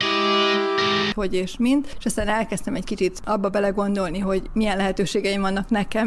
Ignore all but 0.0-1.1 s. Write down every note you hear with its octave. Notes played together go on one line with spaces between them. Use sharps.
G#3 E4 G4 D#5 D6
G#3 A#4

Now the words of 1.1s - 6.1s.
hogy és mint, és aztán elkezdtem egy kicsit abba belegondolni, hogy milyen lehetőségeim vannak nekem,